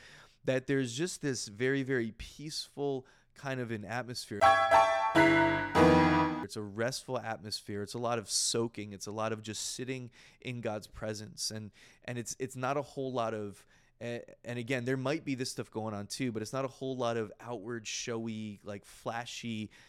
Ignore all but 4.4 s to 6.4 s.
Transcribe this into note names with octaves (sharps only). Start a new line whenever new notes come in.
E5 G5 C#6 E6 G#6
E5 G5 A5 C#6
G1 E4 A#5 F#6 B6 C7
F2 D#3 E3 B3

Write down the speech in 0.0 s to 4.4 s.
that there's just this very, very peaceful kind of an atmosphere.